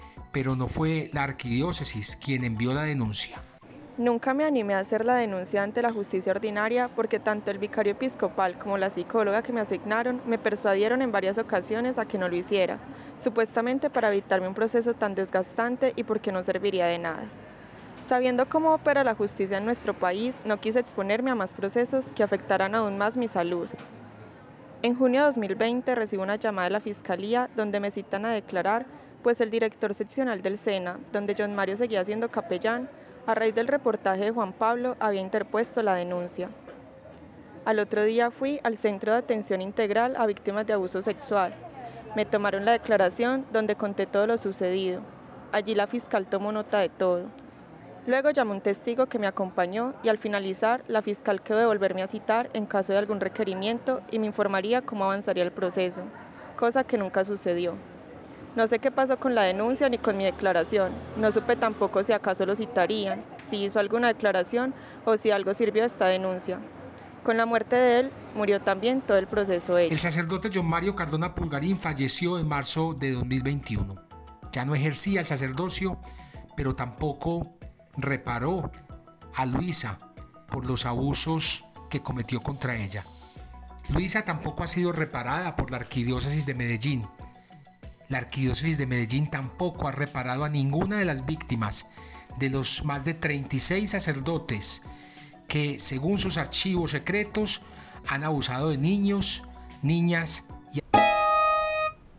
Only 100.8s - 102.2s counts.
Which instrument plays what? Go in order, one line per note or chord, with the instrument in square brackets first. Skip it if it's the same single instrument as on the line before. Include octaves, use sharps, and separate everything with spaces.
[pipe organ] D#5 D#6 [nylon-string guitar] E5 G#5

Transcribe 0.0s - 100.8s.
pero no fue la arquidiócesis quien envió la denuncia. Nunca me animé a hacer la denuncia ante la justicia ordinaria porque tanto el vicario episcopal como la psicóloga que me asignaron me persuadieron en varias ocasiones a que no lo hiciera, supuestamente para evitarme un proceso tan desgastante y porque no serviría de nada. Sabiendo cómo opera la justicia en nuestro país, no quise exponerme a más procesos que afectaran aún más mi salud. En junio de 2020 recibo una llamada de la Fiscalía donde me citan a declarar, pues el director seccional del SENA, donde John Mario seguía siendo capellán, a raíz del reportaje de Juan Pablo había interpuesto la denuncia. Al otro día fui al Centro de Atención Integral a Víctimas de Abuso Sexual. Me tomaron la declaración donde conté todo lo sucedido. Allí la fiscal tomó nota de todo. Luego llamó un testigo que me acompañó y al finalizar la fiscal quedó de volverme a citar en caso de algún requerimiento y me informaría cómo avanzaría el proceso, cosa que nunca sucedió. No sé qué pasó con la denuncia ni con mi declaración. No supe tampoco si acaso lo citarían, si hizo alguna declaración o si algo sirvió a esta denuncia. Con la muerte de él, murió también todo el proceso El sacerdote John Mario Cardona Pulgarín falleció en marzo de 2021. Ya no ejercía el sacerdocio, pero tampoco reparó a Luisa por los abusos que cometió contra ella. Luisa tampoco ha sido reparada por la Arquidiócesis de Medellín. La Arquidiócesis de Medellín tampoco ha reparado a ninguna de las víctimas de los más de 36 sacerdotes que, según sus archivos secretos, han abusado de niños, niñas y